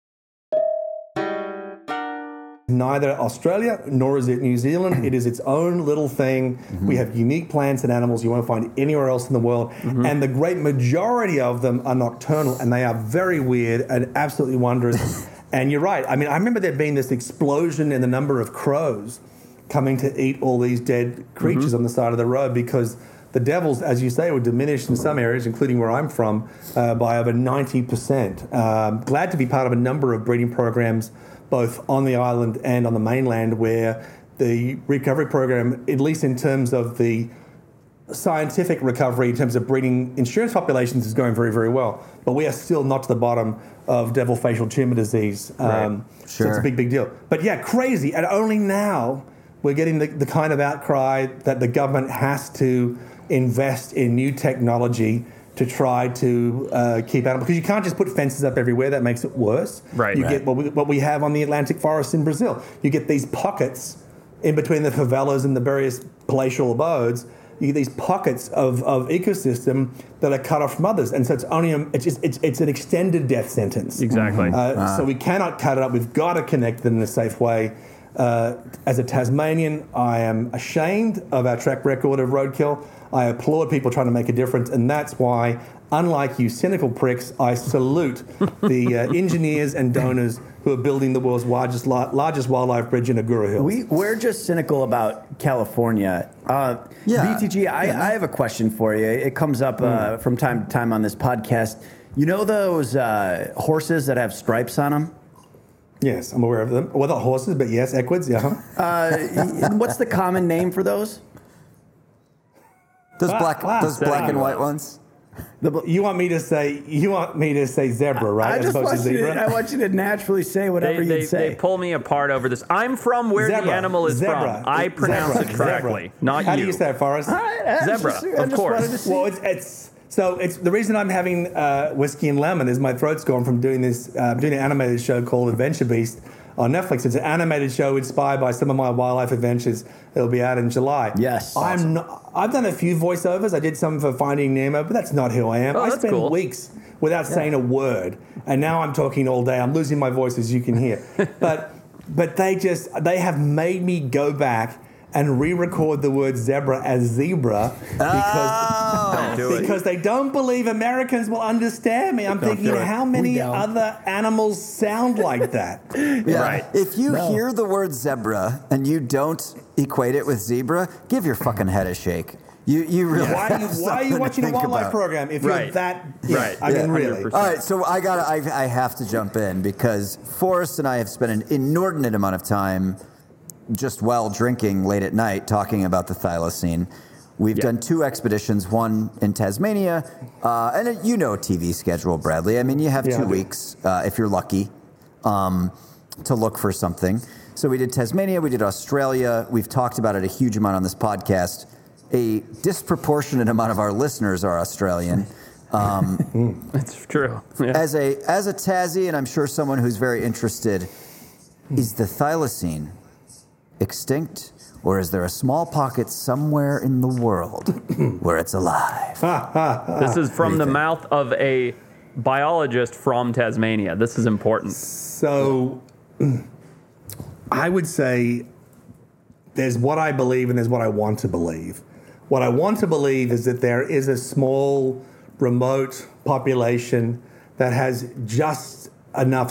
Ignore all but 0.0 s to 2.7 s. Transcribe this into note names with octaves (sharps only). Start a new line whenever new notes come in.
D#5 E5
G3 G#3 E4 F#4
D4 A#4 F#5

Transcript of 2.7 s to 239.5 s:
neither Australia nor is it New Zealand. It is its own little thing. We have unique plants and animals you won't find anywhere else in the world. And the great majority of them are nocturnal and they are very weird and absolutely wondrous. and you're right. I mean, I remember there being this explosion in the number of crows coming to eat all these dead creatures Mm-hmm. on the side of the road because the devils, as you say, were diminished in some areas, including where I'm from, uh, by over 90%. Um, glad to be part of a number of breeding programs, both on the island and on the mainland, where the recovery program, at least in terms of the scientific recovery in terms of breeding insurance populations is going very, very well. But we are still not to the bottom of devil facial tumor disease. Um, So it's a big, big deal. But yeah, crazy. And only now we're getting the, the kind of outcry that the government has to invest in new technology to try to uh, keep animals. Because you can't just put fences up everywhere, that makes it worse. Right. You Right. get what we, what we have on the Atlantic forest in Brazil. You get these pockets in between the favelas and the various palatial abodes, you get these pockets of, of ecosystem that are cut off from others, and so it's only a, it's just it's, it's an extended death sentence. Exactly. Uh, So we cannot cut it up. We've got to connect it in a safe way. Uh, as a Tasmanian, I am ashamed of our track record of roadkill. I applaud people trying to make a difference, and that's why, unlike you cynical pricks, I salute the uh, engineers and donors who are building the world's largest largest wildlife bridge in Agoura Hill. We, we're just cynical about California. Uh, Yeah. BTG, I, I have a question for you. It comes up uh, from time to time on this podcast. You know those uh, horses that have stripes on them? Yes, I'm aware of them. Well, not horses, but yes, equids. Yeah. Uh, what's the common name for those? Those black, wow. those black and white ones. You want me to say you want me to say zebra, right? I as just opposed want to you, zebra. to, I want you to naturally say whatever they, you they, say. they pull me apart over this. I'm from where the animal is Zebra. from. I pronounce Zebra. it correctly, Zebra. not How you. do you say it, Forrest? All right, I Zebra, just- of course. wanted to see. Well, it's, it's so it's the reason I'm having uh, whiskey and lemon is my throat's gone from doing this. Uh, I'm doing an animated show called Adventure Beast on Netflix. It's an animated show inspired by some of my wildlife adventures. It'll be out in July. Yes. I'm Awesome. not. I've done a few voiceovers. I did some for Finding Nemo, but that's not who I am. Oh, I spend cool. weeks without saying a word, and now I'm talking all day. I'm losing my voice, as you can hear. but but they just they have made me go back. And re-record the word zebra as zebra because ah, Don't do it. because they don't believe Americans will understand me. I'm Don't thinking, how many other animals sound like that? Yeah. Right. If you No. hear the word zebra and you don't equate it with zebra, give your fucking head a shake. You you really why are you, have why are you to watching a think wildlife about. program if you're Right. that? yeah, Right. I mean, Yeah. really. 100%. All right, so I got I, I have to jump in because Forrest and I have spent an inordinate amount of time just while drinking late at night talking about the thylacine. We've Yeah. done two expeditions, one in Tasmania, uh, and you know TV schedule, Bradley. I mean, you have Yeah. two weeks uh, if you're lucky um, to look for something. So we did Tasmania, we did Australia. We've talked about it a huge amount on this podcast. A disproportionate amount of our listeners are Australian. Um, It's true. Yeah. as a as a Tassie, and I'm sure someone who's very interested, is the thylacine extinct, or is there a small pocket somewhere in the world where it's alive? This is from the think? mouth of a biologist from Tasmania. This is important. So, I would say there's what I believe and there's what I want to believe. What I want to believe is that there is a small, remote population that has just enough